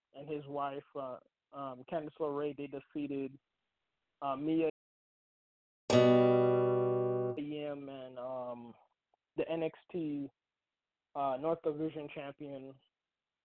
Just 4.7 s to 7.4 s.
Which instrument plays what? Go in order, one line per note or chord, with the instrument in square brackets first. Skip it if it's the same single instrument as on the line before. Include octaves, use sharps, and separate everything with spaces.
[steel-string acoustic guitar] B2 G3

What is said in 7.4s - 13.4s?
Yim and um, the NXT uh, North Division champion